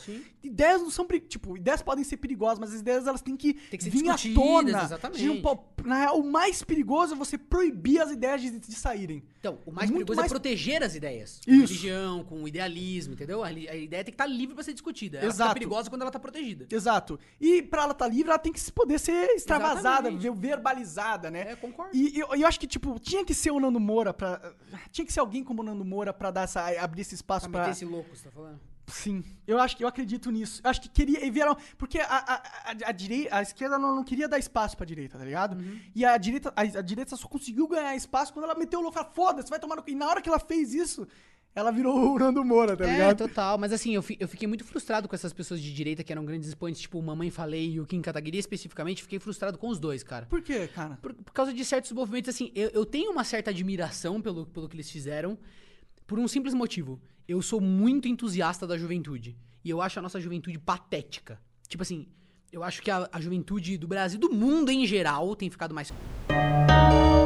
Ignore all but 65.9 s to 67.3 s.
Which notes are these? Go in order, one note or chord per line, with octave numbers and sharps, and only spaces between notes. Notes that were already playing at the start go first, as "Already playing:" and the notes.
D3 D#5
C#2 D#4 F#5
A4 D5
D#2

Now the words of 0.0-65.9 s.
Sim. Ideias não são. Tipo, ideias podem ser perigosas, mas as ideias elas têm que, Tem que vir à tona. exatamente. Um na real, o mais perigoso é você proibir as ideias de, de saírem. Então, o mais Muito perigoso mais- é proteger as ideias. Com Isso. religião, com idealismo, entendeu? A, a ideia tem que estar livre pra ser discutida. Ela Exato. fica perigosa quando ela tá protegida. Exato. E pra ela estar livre, ela tem que se- poder ser extravasada, Exatamente. ver- verbalizada, né? É, concordo. E eu, eu acho que, tipo, tinha que ser o Nando Moura pra. Tinha que ser alguém como o Nando Moura pra dar essa, abrir esse espaço Pra pra. esse louco, você tá falando? Sim. Eu acho que eu acredito nisso. Eu acho que queria. E vieram. Porque a, a, a, a, direi- a esquerda não, não queria dar espaço pra direita, tá ligado? Uhum. E a direita, a, direita só conseguiu ganhar espaço quando ela meteu o louco. Foda-se, vai tomar no. cu." E na hora que ela fez isso, ela virou o Nando Moura, tá é, ligado? total. Mas assim, eu, fi- eu fiquei muito frustrado com essas pessoas de direita que eram grandes expoentes, tipo o Mamãe Falei e o Kim Kataguiri especificamente. Fiquei frustrado com os dois, cara. Por quê, cara? Por, por causa de certos movimentos, assim, eu, eu tenho uma certa admiração pelo, pelo que eles fizeram, por um simples motivo. Eu sou muito entusiasta da juventude. E eu acho a nossa juventude patética. Tipo assim, eu acho que a, a juventude do Brasil, do mundo em geral, tem ficado mais